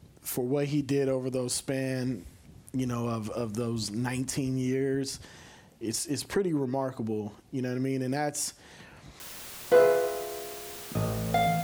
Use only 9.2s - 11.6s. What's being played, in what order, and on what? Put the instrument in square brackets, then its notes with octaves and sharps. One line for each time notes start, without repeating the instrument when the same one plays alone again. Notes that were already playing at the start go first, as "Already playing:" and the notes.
[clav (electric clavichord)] F4 G#4 E5 [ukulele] B4
[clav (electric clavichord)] A1 D#5
[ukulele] F5